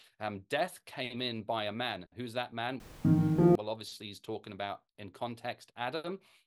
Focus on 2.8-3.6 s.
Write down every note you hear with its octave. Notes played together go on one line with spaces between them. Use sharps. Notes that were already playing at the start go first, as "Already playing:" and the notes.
D#3
F3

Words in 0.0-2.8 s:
um, death came in by a man. Who's that man?